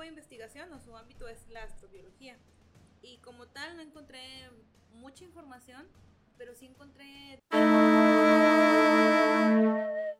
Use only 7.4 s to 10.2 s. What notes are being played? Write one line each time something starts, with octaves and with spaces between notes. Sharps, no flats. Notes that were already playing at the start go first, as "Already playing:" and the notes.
A3 D#4 E4 D#5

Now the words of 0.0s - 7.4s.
de investigación o su ámbito es la astrobiología. Y como tal no encontré mucha información, pero sí encontré